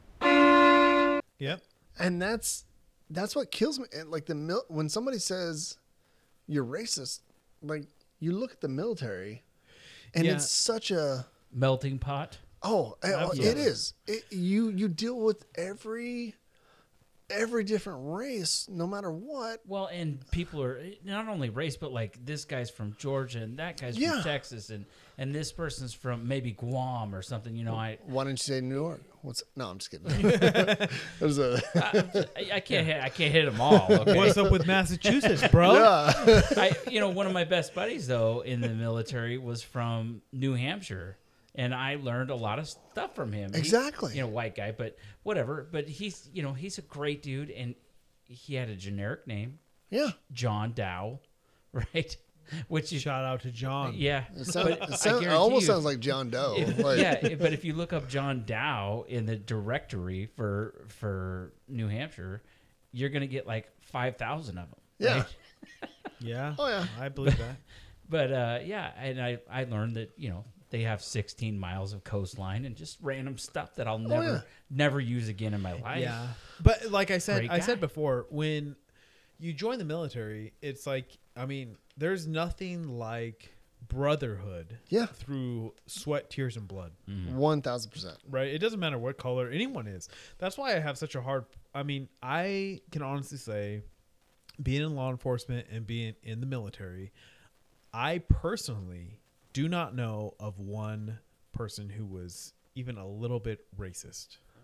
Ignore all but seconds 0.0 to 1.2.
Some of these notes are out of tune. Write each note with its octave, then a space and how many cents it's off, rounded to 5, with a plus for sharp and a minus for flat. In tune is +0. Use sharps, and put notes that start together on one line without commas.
D4 -30 F4 +0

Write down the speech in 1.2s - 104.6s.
Yep. and that's that's what kills me and like the mil- when somebody says you're racist like you look at the military and Yeah. it's such a Melting pot. oh, Absolutely. it is it, you you deal with every every different race no matter what Well, and people are not only race, but like this guy's from Georgia and that guy's Yeah. from Texas and and this person's from maybe Guam or something. You know, I why don't you say new york what's no i'm just kidding there's a I, I can't hit, I can't hit them all. Okay? What's up with Massachusetts, bro? yeah I, you know, one of my best buddies though in the military was from New Hampshire, and I learned a lot of stuff from him. He- Exactly. you know, white guy, but whatever. But he's, you know, he's a great dude, and he had a generic name, yeah John Dow, right? Which is Shout out to John. yeah, it, sound, it, I sound- it almost you, sounds like john doe if- like, yeah, but if you look up John Dow in the directory for for New Hampshire, you're gonna get like five thousand of them. Yeah. right? Yeah. Oh, yeah. I believe that. But uh, yeah, and I I learned that you know they have 16 miles of coastline and just random stuff that I'll oh, never Oh, yeah. never use again in my life. Yeah. But like I said, Great I said before, when you join the military, it's like I mean, there's nothing like brotherhood. Yeah. Through sweat, tears, and blood. Mm-hmm. 1000% Right. It doesn't matter what color anyone is. That's why I have such a hard. I mean, I can honestly say, being in law enforcement and being in the military, I personally do not know of one person who was even a little bit racist